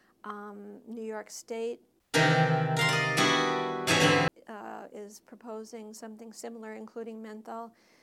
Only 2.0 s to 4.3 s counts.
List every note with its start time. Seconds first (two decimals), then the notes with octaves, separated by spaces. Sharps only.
2.14 C3 D#3 E3 G4 A#4
2.77 A#4 F5 C6
2.89 D5 D#5
3.17 G3 B3 D4 E4 F#4
3.87 E2 G#2 E3 C#4 E5 F#5
4.00 D3 E3 C4 B5